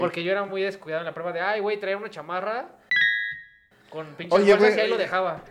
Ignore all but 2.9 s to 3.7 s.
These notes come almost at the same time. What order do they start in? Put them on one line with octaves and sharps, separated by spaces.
B6 G#6 A#6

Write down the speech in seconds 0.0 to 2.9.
Porque yo era muy descuidado en la prueba de, ay, güey, traía una chamarra